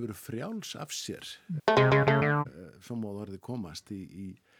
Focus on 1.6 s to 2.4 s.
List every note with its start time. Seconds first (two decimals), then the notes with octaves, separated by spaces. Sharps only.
1.68 A3
1.77 C3 G#3
1.92 C#3 G#3
2.07 C#3 A3
2.22 D3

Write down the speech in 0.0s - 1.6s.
frjáls af sér mm.